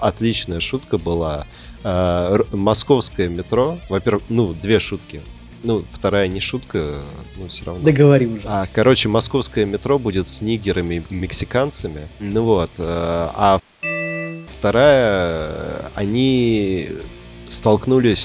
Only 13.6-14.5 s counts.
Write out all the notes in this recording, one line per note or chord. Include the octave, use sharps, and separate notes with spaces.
E3 D5 B6 E7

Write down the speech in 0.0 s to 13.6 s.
отличная шутка была. Московское метро, во-первых, ну, две шутки. Ну, вторая не шутка, ну, все равно. Договори уже. А, короче, московское метро будет с нигерами и мексиканцами. Ну вот. э, А